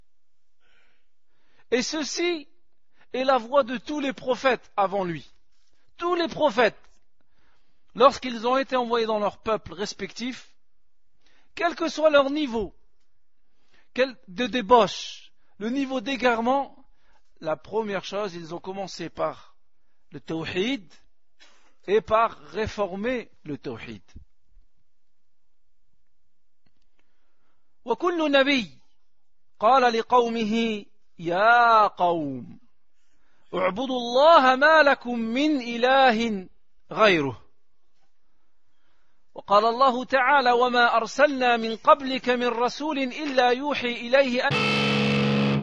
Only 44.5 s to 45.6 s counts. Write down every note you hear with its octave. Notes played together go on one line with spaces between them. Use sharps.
C#2 A4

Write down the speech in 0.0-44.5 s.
Et ceci et la voix de tous les prophètes avant lui. Tous les prophètes, lorsqu'ils ont été envoyés dans leur peuple respectif, quel que soit leur niveau de débauche, le niveau d'égarement, la première chose, ils ont commencé par le tawhid et par réformer le tawhid. وكل نبي قال لقومه يا قوم اعبدوا الله ما لكم من إله غيره. وقال الله تعالى وما أرسلنا من قبلك من رسول إلا يوحي إليه